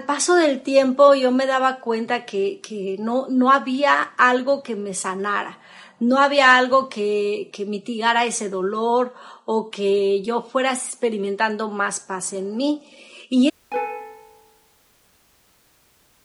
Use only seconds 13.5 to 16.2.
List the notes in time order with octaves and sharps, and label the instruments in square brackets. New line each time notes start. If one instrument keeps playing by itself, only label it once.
[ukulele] A4 B4 G#5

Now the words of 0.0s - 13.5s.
paso del tiempo yo me daba cuenta que, que no, no había algo que me sanara, no había algo que, que mitigara ese dolor o que yo fuera experimentando más paz en mí. Y